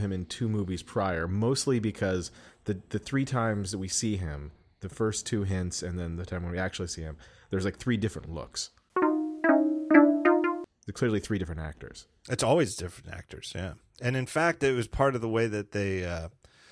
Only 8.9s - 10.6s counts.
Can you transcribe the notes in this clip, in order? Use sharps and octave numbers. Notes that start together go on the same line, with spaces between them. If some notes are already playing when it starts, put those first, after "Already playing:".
F#4
D#4 F4
E4
C#4 D#4
D#4
D4 E4
D#4 F4
F4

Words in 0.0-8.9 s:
him in two movies prior, mostly because the the three times that we see him, the first two hints, and then the time when we actually see him, there's like three different looks.